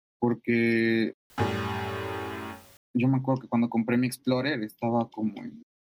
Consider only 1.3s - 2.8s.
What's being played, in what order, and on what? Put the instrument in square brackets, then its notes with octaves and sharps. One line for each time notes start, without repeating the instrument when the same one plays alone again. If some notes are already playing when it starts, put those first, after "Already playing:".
[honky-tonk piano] F#2 A2 G3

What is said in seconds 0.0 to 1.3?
porque